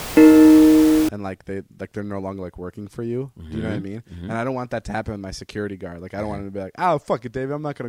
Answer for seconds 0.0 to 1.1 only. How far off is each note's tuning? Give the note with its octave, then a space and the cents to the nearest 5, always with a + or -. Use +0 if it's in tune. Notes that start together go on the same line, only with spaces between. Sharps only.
D#4 +0 A#4 +0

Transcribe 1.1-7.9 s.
and like they like they're no longer like working for you. Do you know what I Mm-hmm. mean? And I don't want that to happen with my security guard. Like I don't want him to be like, oh fuck it, David, I'm not going